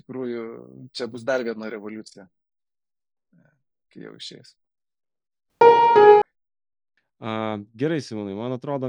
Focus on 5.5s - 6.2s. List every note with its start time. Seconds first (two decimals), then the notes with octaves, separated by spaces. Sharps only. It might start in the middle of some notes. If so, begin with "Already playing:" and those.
5.61 A#4
5.96 G#4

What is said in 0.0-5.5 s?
tikrųjų, čia bus dar viena revoliucija, kai jau išės.